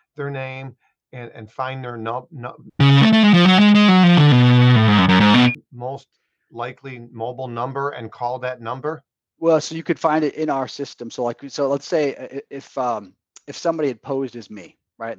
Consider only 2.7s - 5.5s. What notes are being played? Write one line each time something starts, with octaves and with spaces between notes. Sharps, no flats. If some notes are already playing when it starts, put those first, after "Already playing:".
C#3
A3
A3
G#3
F3
F#3
G#3
G#3
F#3
F3
D3
B2
A2
G#2
F#2
F#2
G#2
B2